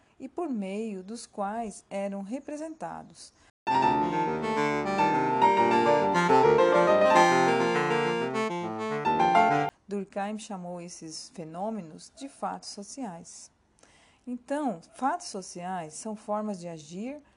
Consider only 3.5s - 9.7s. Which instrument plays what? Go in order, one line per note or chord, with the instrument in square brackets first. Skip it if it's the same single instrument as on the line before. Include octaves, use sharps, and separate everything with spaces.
[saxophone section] C3 [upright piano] A5
[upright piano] A#5
[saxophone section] D2 [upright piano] A5
[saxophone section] F3
D#3
D#2
A3
D3
D2
G3
[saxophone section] D#3 [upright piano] A5
[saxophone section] C3
A#3
[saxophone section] G3 [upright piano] A#5
[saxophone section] A#2 [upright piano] A#5
[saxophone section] A#3 [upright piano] A5
[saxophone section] D3 [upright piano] D5
[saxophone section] G2
F3
[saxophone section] C3 [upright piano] A4
[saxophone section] D2 [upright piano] A#4
[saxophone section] F3 [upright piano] C5
[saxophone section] F3 [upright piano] D5
[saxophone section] G2 [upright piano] D#5
[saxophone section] C4 [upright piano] D#5
[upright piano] A5
[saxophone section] F3 [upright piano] G5
[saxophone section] C3
A#3
F3
D3
A#3
F3
C3
A3
F3
A2
A3
D3
[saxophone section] D#2 [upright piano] A5
[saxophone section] F3 [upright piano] G5
[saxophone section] A3 [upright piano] F5
[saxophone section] D3